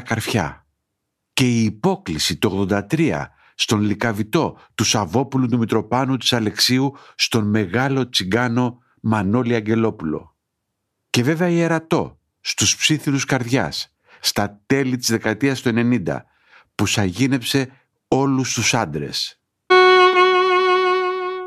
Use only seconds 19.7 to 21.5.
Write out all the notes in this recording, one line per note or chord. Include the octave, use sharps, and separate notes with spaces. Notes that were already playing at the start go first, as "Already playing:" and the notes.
Already playing: F#4
F#4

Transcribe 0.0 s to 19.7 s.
καρφιά. Και η υπόκληση το 83 στον Λικαβιτό του Σαββόπουλου του Μητροπάνου της Αλεξίου στον μεγάλο τσιγκάνο Μανώλη Αγγελόπουλο. Και βέβαια η Ερατό στους ψήθυρους καρδιάς, στα τέλη της δεκαετίας του 90, που σαγίνεψε όλους τους άντρες.